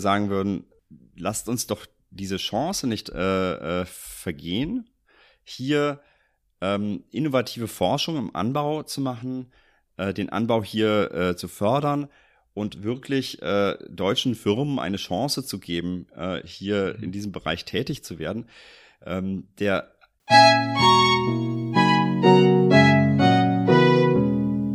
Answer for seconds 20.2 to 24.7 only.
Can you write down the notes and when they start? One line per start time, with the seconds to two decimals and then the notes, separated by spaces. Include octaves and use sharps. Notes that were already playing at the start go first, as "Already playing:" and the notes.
20.30 A#2 A#3 C#4 E5 G#5
20.79 E2 B2 G#3 B3 F#4 A#5 C#6
21.27 B2 A#3 E4
21.75 C#3 F#3 A#3 D#4 G#5 B5
22.23 C#3 F#3 B3 F#4 A#4 F#5 A#5
22.71 F#2 C#3 G#3 C#4 E5 G#5
23.20 A#2 F#3 C#4 D#5 F#5
23.68 C#3 E3 B3 F#4 A#4 B4
24.15 E2 B2 G#3 C#4